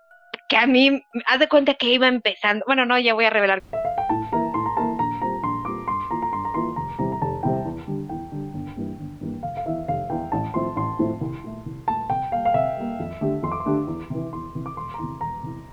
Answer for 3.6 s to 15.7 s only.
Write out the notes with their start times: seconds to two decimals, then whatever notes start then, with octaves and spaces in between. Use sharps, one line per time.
3.73 E5
3.85 F5
3.98 G5
4.09 A2 A5
4.32 E3 A#3 E4 A#4 A#5
4.54 A2 C6
4.66 A#5
4.77 E3 A#3 E4 A#4 A5
4.99 A#1 A#5
5.21 A#2 G3 C4 F4 A#5
5.43 A#1 C6
5.65 A#2 G3 C4 F4 D6
5.88 G2 C6
6.10 E3 A#3 F4 A#5
6.22 A#5
6.32 G2 C6
6.45 A#5
6.54 E3 A#3 F4 C6
6.76 F1 A#5
6.99 E2 C3 G3 C4 A#5
7.12 A#5
7.21 F1 A5
7.43 E2 C3 G3 C4 G5
7.65 E2
7.87 D3 G3
8.09 E2 G5
8.32 D3 G3
8.54 G1
8.76 G2 E3 G3 A#3
8.99 G1
9.21 G2 E3 G3 A#3
9.43 F1 F5
9.57 F5
9.65 E2 E3 E5
9.88 F1 F5
10.10 E2 E3 G5
10.32 A1 A5
10.54 A2 F3 A3 C4 C6
10.76 A1 C6
10.99 A2 F3 A3 C4
11.21 C2
11.44 A#2 A3
11.66 C2
11.88 A#2 A3 A5
12.10 C3 G5
12.32 G3 A#3 F5
12.45 F5
12.54 C3 E5
12.77 G3 A#3
12.99 F2
13.21 D3 A3 D4 G4
13.43 F2 C6
13.52 D6
13.60 C6
13.65 D3 A3 D4 G4
13.87 E2
14.10 C3 E3
14.33 E2 C6
14.55 C3 E3
14.66 D6
14.77 E1 C6
14.94 A#5
14.98 E2 C3 C6
15.21 E1 A#5
15.43 E2 C3